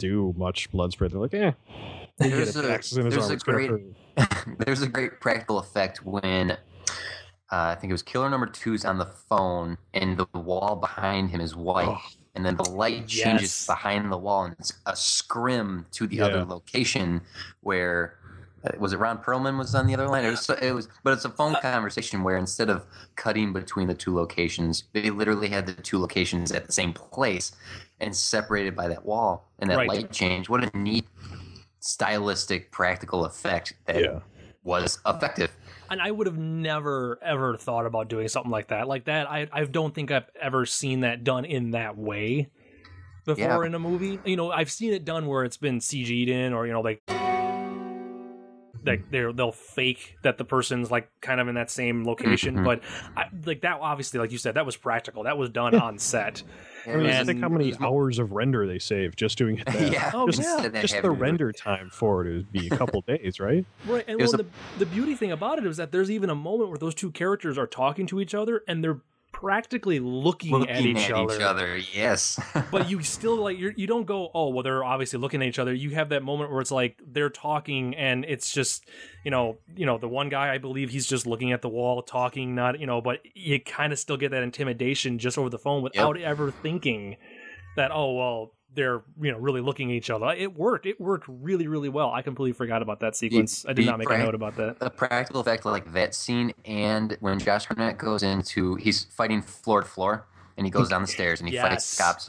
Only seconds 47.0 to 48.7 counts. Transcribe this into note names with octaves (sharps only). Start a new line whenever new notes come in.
G3 B3 F#4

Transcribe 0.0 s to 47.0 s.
do much blood spray. They're like, eh, There's a- axes in his there's a great- there's a great practical effect when uh, I think it was Killer Number Two's on the phone, and the wall behind him is white, Oh. and then the light changes Yes. behind the wall, and it's a scrim to the Yeah. other location where. uh, Was it Ron Perlman was on the other line? It was, it was, but it's a phone conversation where instead of cutting between the two locations, they literally had the two locations at the same place and separated by that wall and that Right. light change. What a neat stylistic, practical effect that Yeah. was effective. And I would have never ever thought about doing something like that. Like that, I I don't think I've ever seen that done in that way before Yeah. in a movie. You know, I've seen it done where it's been CG'd in, or you know, like